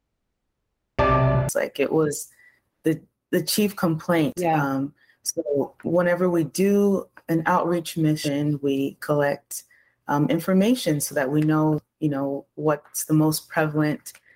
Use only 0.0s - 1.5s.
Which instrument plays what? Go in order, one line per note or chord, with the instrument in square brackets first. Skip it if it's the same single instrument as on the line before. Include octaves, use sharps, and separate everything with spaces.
[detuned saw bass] B1 [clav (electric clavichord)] C3 D5 A5